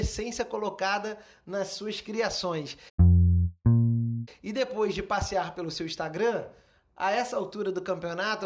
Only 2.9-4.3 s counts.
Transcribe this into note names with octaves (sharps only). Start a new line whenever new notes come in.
F2
A#2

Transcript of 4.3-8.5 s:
e depois de passear pelo seu Instagram, a essa altura do campeonato,